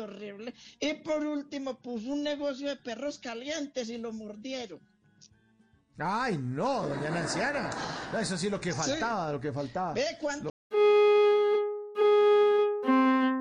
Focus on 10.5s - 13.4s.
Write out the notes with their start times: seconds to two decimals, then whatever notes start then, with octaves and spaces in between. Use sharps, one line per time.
10.74 G#4
11.97 G#4
12.84 C4